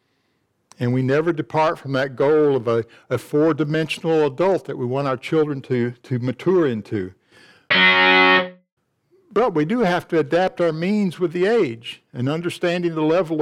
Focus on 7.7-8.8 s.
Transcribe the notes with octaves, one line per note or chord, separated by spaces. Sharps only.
F#3 C#4